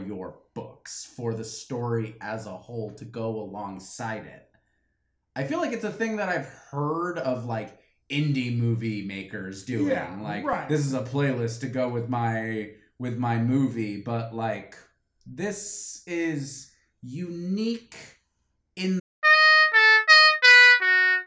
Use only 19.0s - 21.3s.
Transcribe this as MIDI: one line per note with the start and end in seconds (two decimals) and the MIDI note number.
19.24 19.65 75
19.73 19.96 69
20.08 20.30 75
20.43 20.73 71
20.81 21.15 66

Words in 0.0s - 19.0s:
your books, for the story as a whole to go alongside it. I feel like it's a thing that I've heard of like indie movie makers doing. Yeah, like right. this is a playlist to go with my with my movie, but like this is unique in